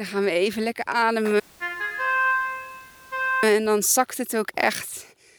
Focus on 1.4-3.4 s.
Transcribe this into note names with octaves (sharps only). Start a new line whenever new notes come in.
F4
G#4
C5
C5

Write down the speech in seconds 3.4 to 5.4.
En dan zakt het ook echt